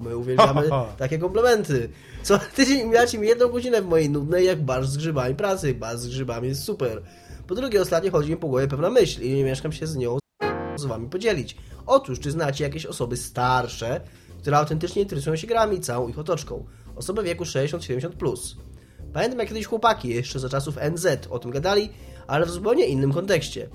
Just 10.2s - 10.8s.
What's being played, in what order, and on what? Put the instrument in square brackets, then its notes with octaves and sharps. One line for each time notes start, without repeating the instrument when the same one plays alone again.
[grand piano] F2 D#3 A#3 [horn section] G#4